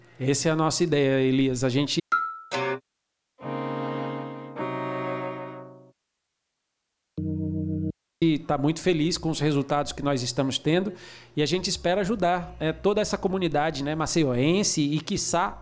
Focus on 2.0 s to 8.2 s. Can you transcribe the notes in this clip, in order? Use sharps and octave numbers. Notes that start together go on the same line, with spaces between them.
E6 F6
C3 F#3 A#3
C#3 A#3 C4 D#4
C3 F#3 D#4
F#2 D#3